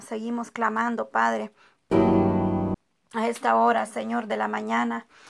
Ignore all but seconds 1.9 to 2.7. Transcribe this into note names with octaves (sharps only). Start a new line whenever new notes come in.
G2 D#3 F#3 A#3 E4